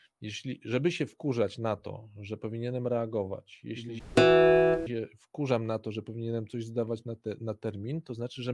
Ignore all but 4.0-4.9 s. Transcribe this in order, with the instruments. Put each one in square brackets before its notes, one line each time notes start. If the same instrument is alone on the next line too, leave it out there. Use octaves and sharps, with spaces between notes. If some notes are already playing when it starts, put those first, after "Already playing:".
[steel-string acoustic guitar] E3 [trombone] F#4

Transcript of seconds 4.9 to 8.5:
się wkurzam na to, że powinienem coś zdawać na, te, na termin, to znaczy, że